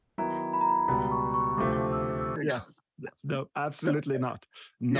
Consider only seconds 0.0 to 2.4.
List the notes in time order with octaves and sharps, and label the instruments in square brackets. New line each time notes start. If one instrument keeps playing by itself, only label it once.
[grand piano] D#3 F#3 B3 E4 [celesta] A#5
[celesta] B5
A#5
B5
[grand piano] C#2 B2 G3 B3
[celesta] C#6
C#6
[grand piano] D2 C3 F3 A3 C4 [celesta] D6
[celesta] E6
E6